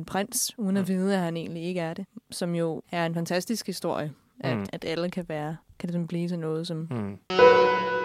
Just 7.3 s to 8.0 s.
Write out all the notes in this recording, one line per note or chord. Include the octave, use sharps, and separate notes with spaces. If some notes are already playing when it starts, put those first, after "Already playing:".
Already playing: F#3
B4